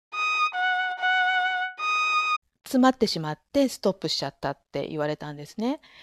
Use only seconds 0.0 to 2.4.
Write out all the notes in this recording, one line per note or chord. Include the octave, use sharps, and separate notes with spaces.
D#6
F#5
F#5
D#6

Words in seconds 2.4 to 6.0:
詰まってしまってストップしちゃったって言われたんですね。